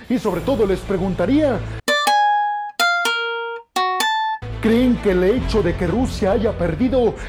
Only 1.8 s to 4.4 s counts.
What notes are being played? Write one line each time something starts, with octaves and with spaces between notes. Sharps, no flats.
D5
G#5
F5
A#4
F#4
A5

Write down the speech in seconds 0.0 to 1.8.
Y sobre todo les preguntaría,